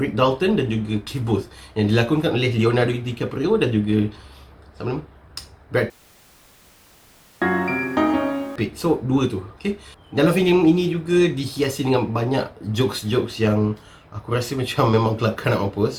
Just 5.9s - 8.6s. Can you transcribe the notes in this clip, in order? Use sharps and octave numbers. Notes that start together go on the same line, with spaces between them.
F#2 F4 F#4 G#6 A#6
C3 D7
D2 D#4
C#4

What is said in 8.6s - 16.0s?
Pitt. So dua tu okay? Dalam filem ini juga dihiasi dengan banyak jokes-jokes yang aku rasa macam memang kelakar nak mampus